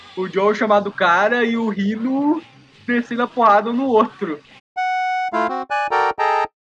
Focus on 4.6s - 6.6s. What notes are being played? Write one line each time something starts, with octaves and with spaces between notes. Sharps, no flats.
F#5
A3 E4 F4 F5
C4 F#4
D5 G#5 F#6
F#4 A4 A#4 D5 G5 A#5
G#4 A4 D#5 G5 A5 A#5